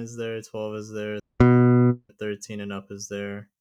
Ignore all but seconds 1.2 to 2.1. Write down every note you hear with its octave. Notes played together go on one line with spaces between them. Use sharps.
B2